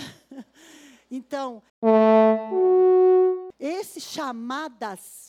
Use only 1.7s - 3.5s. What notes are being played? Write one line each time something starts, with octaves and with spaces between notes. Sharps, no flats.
A3
F#4